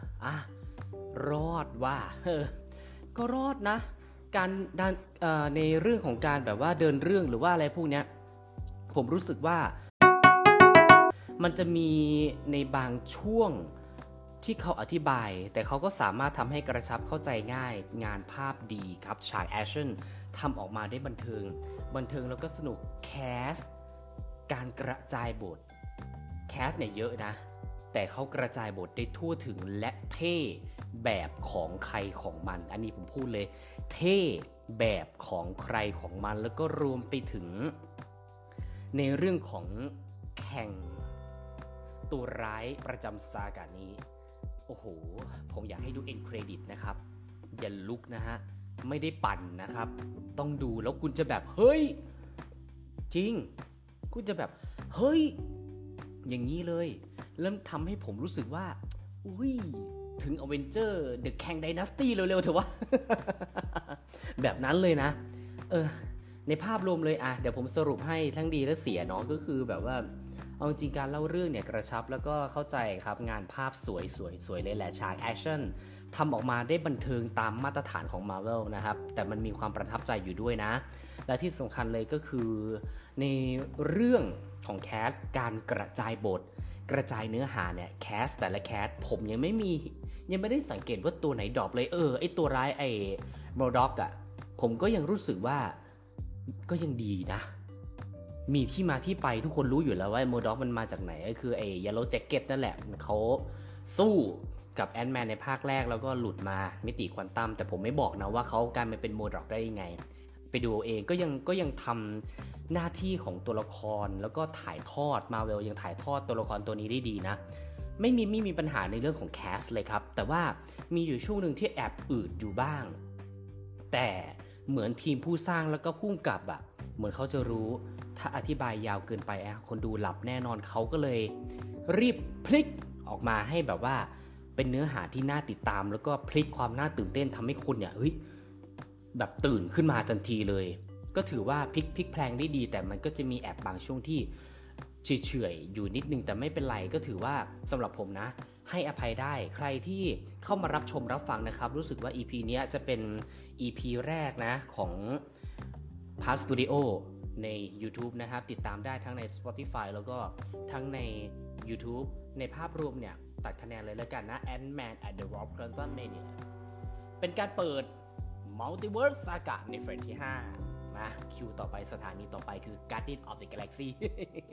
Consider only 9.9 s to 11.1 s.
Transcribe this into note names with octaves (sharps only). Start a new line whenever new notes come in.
F#4
F#4
G#4
F#4
E4
F#4